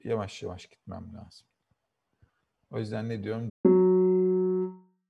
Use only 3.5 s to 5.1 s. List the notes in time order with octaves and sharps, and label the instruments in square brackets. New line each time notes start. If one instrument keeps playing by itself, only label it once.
[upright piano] F#3